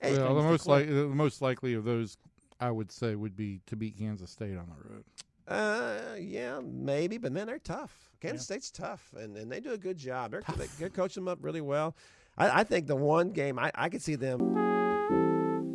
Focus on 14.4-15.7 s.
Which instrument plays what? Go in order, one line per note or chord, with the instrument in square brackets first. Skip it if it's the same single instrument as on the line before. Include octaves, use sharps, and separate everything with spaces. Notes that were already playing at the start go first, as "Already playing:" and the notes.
Already playing: [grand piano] F#3 A#3 C#4 E4 G4
[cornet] G#4
[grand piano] E3 G3 C4 E4 G4 [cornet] A4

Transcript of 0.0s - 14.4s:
Hey, Well, the things most like the most likely of those, I would say, would be to beat Kansas State on the road. Uh, yeah, maybe, but man, they're tough. Kansas Yeah. State's tough, and, and they do a good job. They're they, they coach them up really well. I, I think the one game I, I could see them.